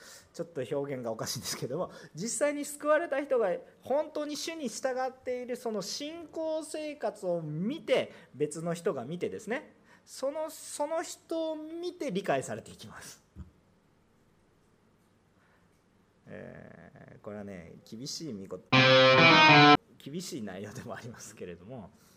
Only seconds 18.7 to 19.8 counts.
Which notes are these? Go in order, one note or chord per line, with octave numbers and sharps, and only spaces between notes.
C3
E3
D#4
D3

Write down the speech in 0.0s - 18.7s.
ちょっと表現がおかしいんですけども実際に救われた人が本当に主に従っているその信仰生活を見て別の人が見てですねそのその人を見て理解されていきます。えー、これはね厳しい